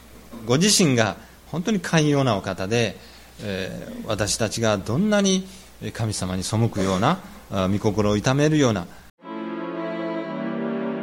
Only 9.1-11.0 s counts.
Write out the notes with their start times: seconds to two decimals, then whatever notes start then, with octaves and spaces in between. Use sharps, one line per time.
9.22 F3 A3 C#4 E4
9.74 E4
10.25 E3 G3 A#3 C#4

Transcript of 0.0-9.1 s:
ご自身が本当に寛容なお方で、えー、私たちがどんなに神様に背くような御心を痛めるような